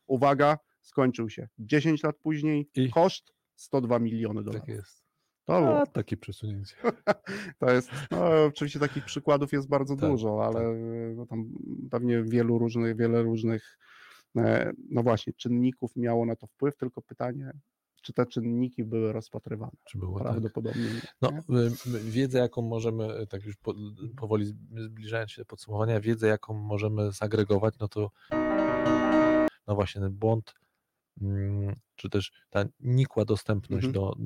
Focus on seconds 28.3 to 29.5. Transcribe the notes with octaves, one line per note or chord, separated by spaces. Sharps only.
B2 D#4
G3
D#4
B2
B2 D#4
G3
D#4
B2